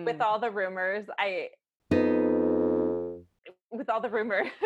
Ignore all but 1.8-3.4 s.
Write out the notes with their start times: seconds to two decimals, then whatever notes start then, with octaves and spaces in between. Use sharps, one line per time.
1.91 F2 B3 D#4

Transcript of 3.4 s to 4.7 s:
with all the rumors